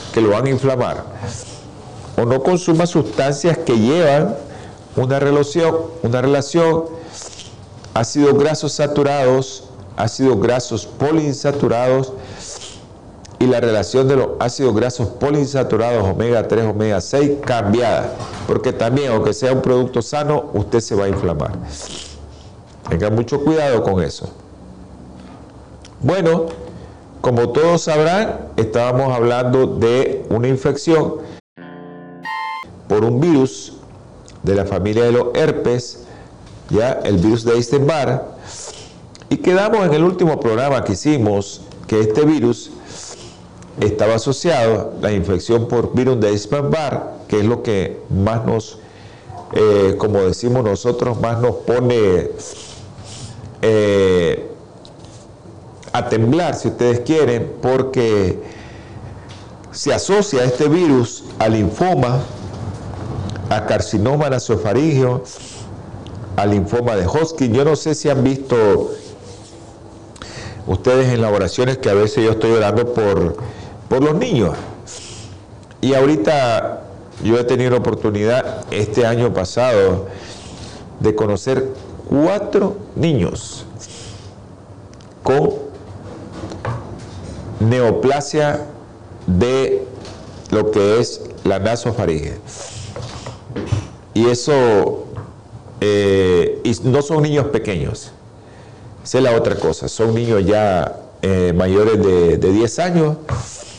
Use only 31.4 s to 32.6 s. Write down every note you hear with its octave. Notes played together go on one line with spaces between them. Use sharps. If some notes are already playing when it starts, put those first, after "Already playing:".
F2 D3
A5 A#5 C6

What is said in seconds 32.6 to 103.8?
por un virus de la familia de los herpes, ya el virus de Eisenbar, y quedamos en el último programa que hicimos que este virus estaba asociado, la infección por virus de Eisenbar, que es lo que más nos, eh, como decimos nosotros, más nos pone eh, a temblar, si ustedes quieren, porque se asocia este virus al linfoma, a carcinoma nasofaringeo, al linfoma de Hodgkin. Yo no sé si han visto ustedes en las oraciones que a veces yo estoy orando por, por los niños. Y ahorita yo he tenido la oportunidad este año pasado de conocer cuatro niños con neoplasia de lo que es la nasofaringe. Y eso, eh, no son niños pequeños, esa es la otra cosa, son niños ya eh, mayores de, de 10 años